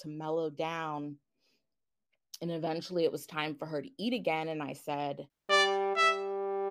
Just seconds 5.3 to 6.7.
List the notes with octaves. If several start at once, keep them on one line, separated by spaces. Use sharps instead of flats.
G3 D5
G3 E5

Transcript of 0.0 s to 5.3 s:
to mellow down. And eventually, it was time for her to eat again. And I said,